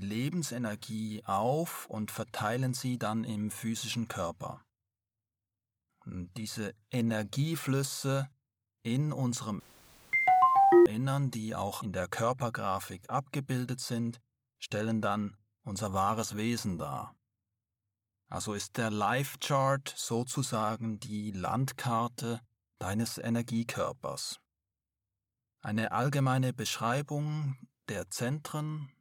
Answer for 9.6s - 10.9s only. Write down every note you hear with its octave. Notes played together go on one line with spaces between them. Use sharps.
C7
F#5
C6
G5
F4